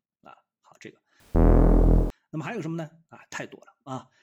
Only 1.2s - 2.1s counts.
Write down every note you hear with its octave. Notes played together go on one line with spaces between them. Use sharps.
E1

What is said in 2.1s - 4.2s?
那么还有什么呢？啊，太多了啊。